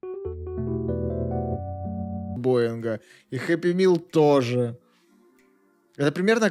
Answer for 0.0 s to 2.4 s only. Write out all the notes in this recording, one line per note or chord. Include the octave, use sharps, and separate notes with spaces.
F#4
G4
E2 F#4 A4
F#4
B2 A3
E4 G4
E2 B4 D5
C5 E5
B2
A3
D5 F#5
F#2
F#3 A3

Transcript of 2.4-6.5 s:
Боинга, и Happy Meal тоже. Это примерно